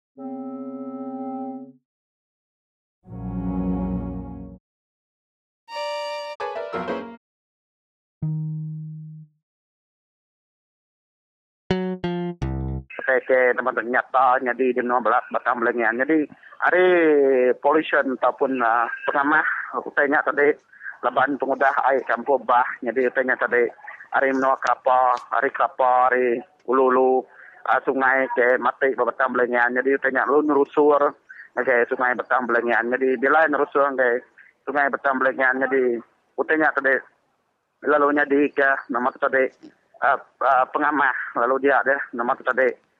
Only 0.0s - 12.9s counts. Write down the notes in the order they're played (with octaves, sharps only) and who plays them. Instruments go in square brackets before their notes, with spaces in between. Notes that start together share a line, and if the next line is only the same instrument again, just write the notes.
[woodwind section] C#3 B3 C4
[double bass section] A#1 E2 F#3 A#3 C#4
[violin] D5 A#5
[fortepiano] G#4 B4 C#5 G#5 A5 D6
A#4 B4 D5 E5
B1 F2 F#3 F4 A#4 E6
A#3 C#4 E4 G#4 B4 C5
A#3
[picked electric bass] D#3
F#3
F3
C2